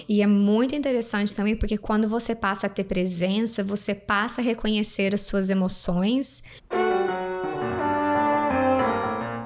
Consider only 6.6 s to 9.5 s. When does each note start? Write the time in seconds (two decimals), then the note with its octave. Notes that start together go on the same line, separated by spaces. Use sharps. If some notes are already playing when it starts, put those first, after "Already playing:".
6.72 A3 F#4
6.91 G3
7.08 F#3 F#4
7.43 D#3
7.53 D3
7.61 A#2
7.70 F#2
7.79 G2 D4
7.97 G2
8.15 A2
8.32 A2
8.50 F#2 C4
8.79 A2
8.86 G2 A#3
9.03 A2
9.21 A#2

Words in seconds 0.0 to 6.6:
E é muito interessante também, porque quando você passa a ter presença, você passa a reconhecer as suas emoções,